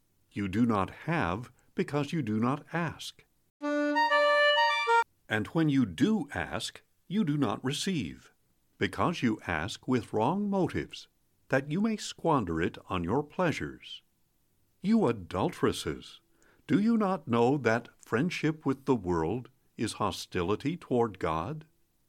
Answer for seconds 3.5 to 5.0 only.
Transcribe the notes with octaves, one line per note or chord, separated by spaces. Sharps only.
D4
A#5
D5
A#5
D6
A#4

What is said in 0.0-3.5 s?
You do not have because you do not ask.